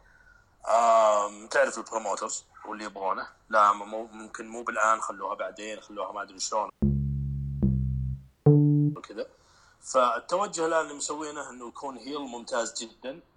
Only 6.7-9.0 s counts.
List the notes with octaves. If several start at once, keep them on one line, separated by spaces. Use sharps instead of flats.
C#2
C2
D3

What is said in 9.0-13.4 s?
وكذا. فالتوجه الآن اللي مسوينه إنه يكون heel ممتاز جدا